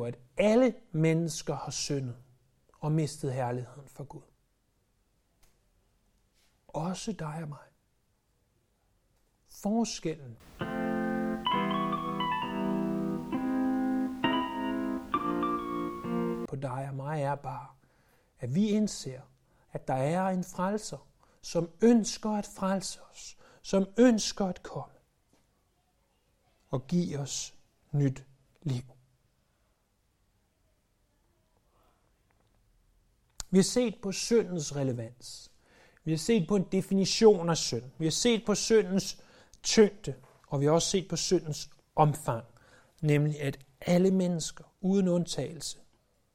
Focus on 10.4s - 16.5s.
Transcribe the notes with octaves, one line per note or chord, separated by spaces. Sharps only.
F3 A3 C4
B5
E3 G3 B3 E4 C6
C6
C#6
D6
C#6
B5
A5
E3 G3 B3 E4 A#5
G#3 C4 E4
G#3 C4 E4 A#5
B5
A#5
F3 A#3 D4 F4 D6
D6
C#6
F3 A#3